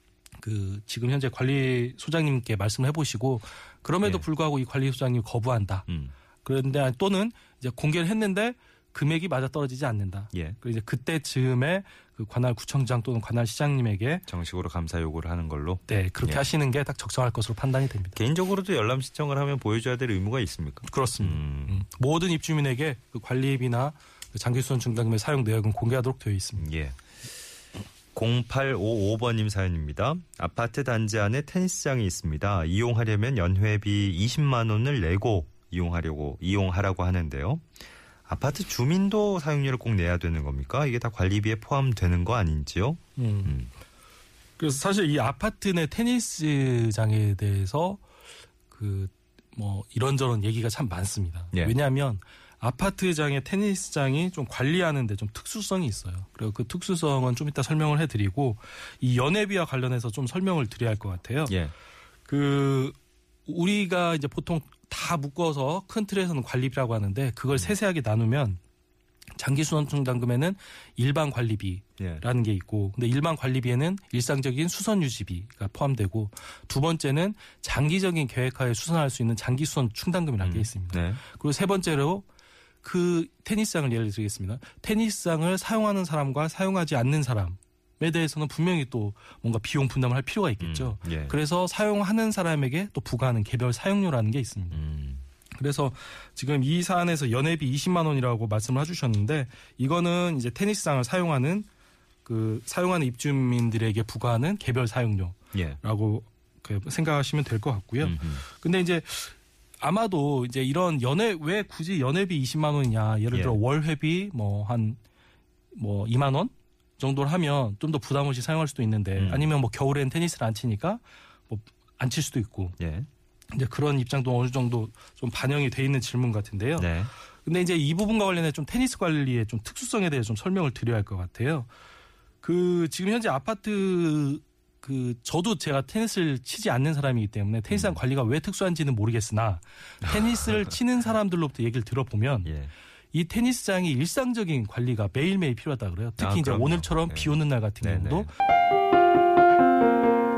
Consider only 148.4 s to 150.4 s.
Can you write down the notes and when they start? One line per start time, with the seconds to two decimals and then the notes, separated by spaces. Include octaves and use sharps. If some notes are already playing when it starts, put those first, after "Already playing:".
Already playing: G5
148.49 F5
148.71 G4
148.93 F4
149.15 F4
149.37 F4
149.59 C4
149.81 A#3
150.03 A#3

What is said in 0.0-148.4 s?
그 지금 현재 관리 소장님께 말씀을 해보시고 그럼에도 예. 불구하고 이 관리 소장님이 거부한다. 음. 그런데 또는 이제 공개를 했는데 금액이 맞아 떨어지지 않는다. 예. 그리고 이제 그때쯤에 그 관할 구청장 또는 관할 시장님에게 정식으로 감사 요구를 하는 걸로. 네 그렇게 예. 하시는 게 딱 적정할 것으로 판단이 됩니다. 개인적으로도 열람 신청을 하면 보여줘야 될 의무가 있습니까? 그렇습니다. 음. 음. 모든 입주민에게 그 관리비나 그 장기수선 충당금의 사용 내역은 공개하도록 되어 있습니다. 예. 0855번님 사연입니다. 아파트 단지 안에 테니스장이 있습니다. 이용하려면 연회비 20만 원을 내고 이용하려고 이용하라고 하는데요. 아파트 주민도 사용료를 꼭 내야 되는 겁니까? 이게 다 관리비에 포함되는 거 아닌지요? 음. 음. 그래서 사실 이 아파트 내 테니스장에 대해서 그 뭐 이런저런 얘기가 참 많습니다. 예. 왜냐하면 아파트장의 테니스장이 좀 관리하는데 좀 특수성이 있어요. 그리고 그 특수성은 좀 이따 설명을 해드리고 이 연회비와 관련해서 좀 설명을 드려야 할 것 같아요. 예. 그 우리가 이제 보통 다 묶어서 큰 틀에서는 관리비라고 하는데 그걸 세세하게 나누면 장기 수선충당금에는 일반 관리비라는 예. 게 있고 근데 일반 관리비에는 일상적인 수선 유지비가 포함되고 두 번째는 장기적인 계획하에 수선할 수 있는 장기 수선 충당금이라는 게 있습니다. 네. 그리고 세 번째로 그 테니스장을 예를 들겠습니다. 테니스장을 사용하는 사람과 사용하지 않는 사람 에 대해서는 분명히 또 뭔가 비용 분담을 할 필요가 있겠죠. 음, 예. 그래서 사용하는 사람에게 또 부과하는 개별 사용료라는 게 있습니다. 음. 그래서 지금 이 사안에서 연회비 20만 원이라고 말씀을 해주셨는데 이거는 이제 테니스장을 사용하는 그 사용하는 입주민들에게 부과하는 개별 사용료라고 예. 그 생각하시면 될 것 같고요. 음, 음. 근데 이제 아마도 이제 이런 연회 왜 굳이 연회비 20만 원이냐 예를 들어 예. 월회비 뭐한뭐 2만 원 정도를 하면 좀 더 부담 없이 사용할 수도 있는데 음. 아니면 뭐 겨울엔 테니스를 안 치니까 뭐 안 칠 수도 있고 예. 이제 그런 입장도 어느 정도 좀 반영이 돼 있는 질문 같은데요. 네. 근데 이제 이 부분과 관련해 좀 테니스 관리의 좀 특수성에 대해서 좀 설명을 드려야 할 것 같아요. 그 지금 현재 아파트 그 저도 제가 테니스를 치지 않는 사람이기 때문에 테니스장 관리가 왜 특수한지는 모르겠으나 테니스를 치는 사람들로부터 얘기를 들어보면 예. 이 테니스장이 일상적인 관리가 매일매일 필요하다 그래요. 특히 아, 이제 그럼요. 오늘처럼 네. 비 오는 날 같은 네, 경우도 네.